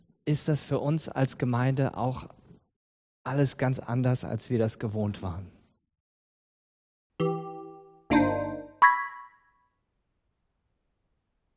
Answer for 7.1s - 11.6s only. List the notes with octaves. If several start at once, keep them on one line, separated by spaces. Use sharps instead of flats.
E3 G4
G1 A#3 D4 D#4 C5
B5 C#6 E6 G#6 A#6 B6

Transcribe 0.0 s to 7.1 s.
ist das für uns als Gemeinde auch alles ganz anders, als wir das gewohnt waren.